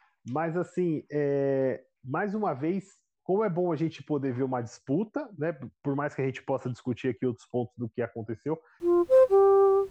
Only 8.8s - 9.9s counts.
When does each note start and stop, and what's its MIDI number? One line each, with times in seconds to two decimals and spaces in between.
8.81 9.02 65
9.09 9.23 72
9.30 9.79 67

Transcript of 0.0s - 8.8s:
Mas, assim, é, mais uma vez, como é bom a gente poder ver uma disputa, né? Por mais que a gente possa discutir aqui outros pontos do que aconteceu,